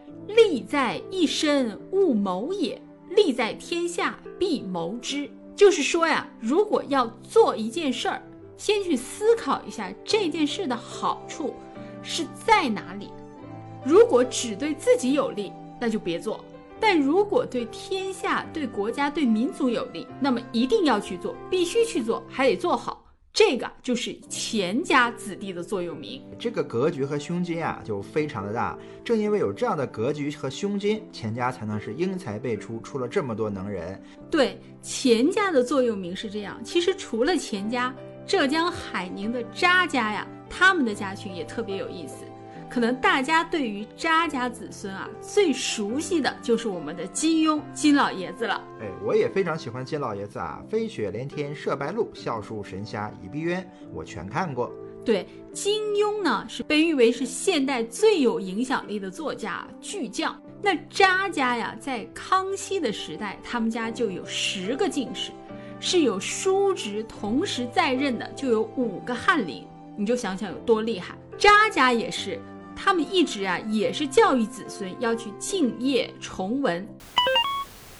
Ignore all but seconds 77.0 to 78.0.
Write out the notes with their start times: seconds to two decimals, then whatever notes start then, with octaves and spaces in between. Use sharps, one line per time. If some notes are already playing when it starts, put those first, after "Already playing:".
77.18 B5
77.27 C5
77.35 A#5
77.44 C#6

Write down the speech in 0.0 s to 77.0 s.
“利在一身勿谋也，利在天下必谋之”。就是说呀，如果要做一件事儿，先去思考一下这件事的好处。是在哪里？如果只对自己有利，那就别做；但如果对天下、对国家、对民族有利，那么一定要去做，必须去做，还得做好。这个就是钱家子弟的座右铭。这个格局和胸襟啊，就非常的大。正因为有这样的格局和胸襟，钱家才能是英才辈出，出了这么多能人。对，钱家的座右铭是这样。其实除了钱家，浙江海宁的查家呀。他们的家训也特别有意思，可能大家对于扎家子孙啊最熟悉的就是我们的金庸金老爷子了。哎，我也非常喜欢金老爷子啊，飞雪连天射白鹿，笑书神侠倚碧鸳，我全看过。对，金庸呢是被誉为是现代最有影响力的作家巨匠。那扎家呀，在康熙的时代，他们家就有十个进士，是有叔侄同时在任的，就有五个翰林。你就想想有多厉害。渣家也是，他们一直啊也是教育子孙要去敬业崇文。